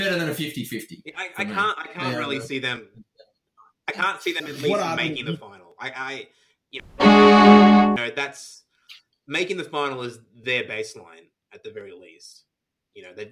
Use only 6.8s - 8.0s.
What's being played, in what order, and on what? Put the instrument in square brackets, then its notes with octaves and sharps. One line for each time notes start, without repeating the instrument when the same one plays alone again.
[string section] G#3 D4 F#4 G#4